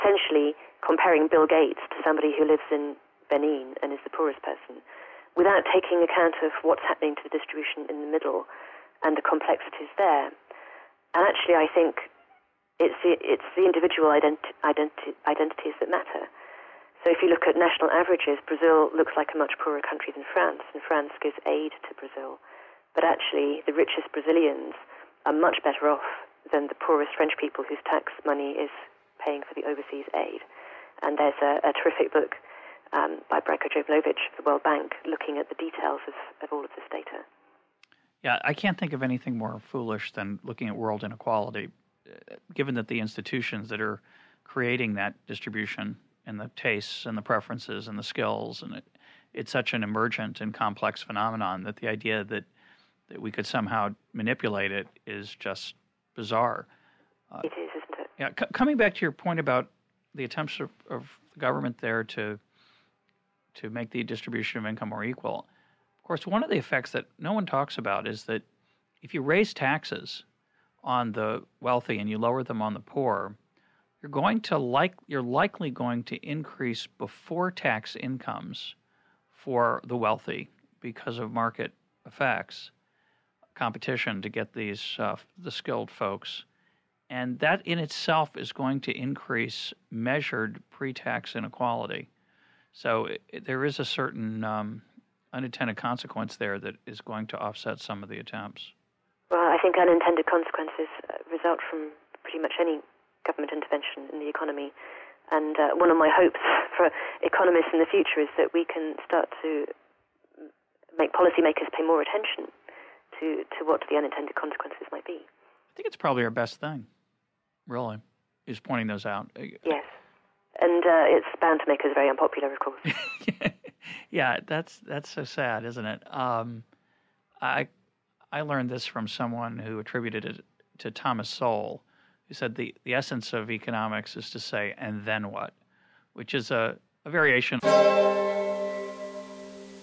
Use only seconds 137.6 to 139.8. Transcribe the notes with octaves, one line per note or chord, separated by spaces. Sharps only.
G3 C4 A4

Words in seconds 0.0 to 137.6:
essentially comparing Bill Gates to somebody who lives in Benin and is the poorest person without taking account of what's happening to the distribution in the middle and the complexities there. And actually, I think it's the, it's the individual identi- identi- identities that matter. So if you look at national averages, Brazil looks like a much poorer country than France, and France gives aid to Brazil. But actually, the richest Brazilians are much better off than the poorest French people whose tax money is paying for the overseas aid. And there's a, a terrific book um, by Branko Milanovic of the World Bank looking at the details of, of all of this data. Yeah, I can't think of anything more foolish than looking at world inequality, uh, given that the institutions that are creating that distribution and the tastes and the preferences and the skills and it, it's such an emergent and complex phenomenon that the idea that that we could somehow manipulate it is just bizarre. Uh, it is, isn't it? Yeah. C- coming back to your point about the attempts of, of, the government there to to make the distribution of income more equal. Of course, one of the effects that no one talks about is that if you raise taxes on the wealthy and you lower them on the poor, you're going to like you're likely going to increase before tax incomes for the wealthy because of market effects, competition to get these uh, the skilled folks, and that in itself is going to increase measured pre-tax inequality. So it, there is a certain um, unintended consequence there that is going to offset some of the attempts. Well, I think unintended consequences uh, result from pretty much any government intervention in the economy. And uh, one of my hopes for economists in the future is that we can start to make policymakers pay more attention to, to what the unintended consequences might be. I think it's probably our best thing, really, is pointing those out. Yes. And uh, it's bound to make us very unpopular, of course. yeah, that's that's so sad, isn't it? Um, I I learned this from someone who attributed it to Thomas Sowell, who said the, the essence of economics is to say, and then what? Which is a, a variation